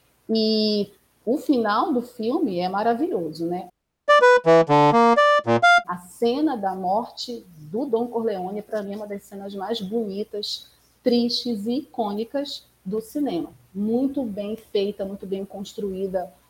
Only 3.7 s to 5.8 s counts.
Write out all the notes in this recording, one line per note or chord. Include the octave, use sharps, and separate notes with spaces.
D5
B4
E3
D3
A#3
D5
A#2
F5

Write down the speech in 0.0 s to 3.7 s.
E o final do filme é maravilhoso, né?